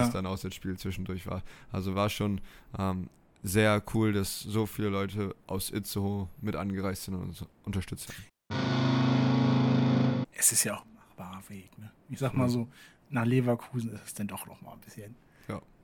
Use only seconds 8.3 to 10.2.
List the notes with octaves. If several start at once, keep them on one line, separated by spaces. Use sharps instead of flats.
G#2 C3